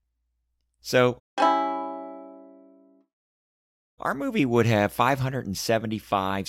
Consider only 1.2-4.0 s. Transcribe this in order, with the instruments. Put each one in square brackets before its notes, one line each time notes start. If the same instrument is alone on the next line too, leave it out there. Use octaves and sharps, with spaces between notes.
[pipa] G3 C#4 E4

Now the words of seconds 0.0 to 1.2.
So,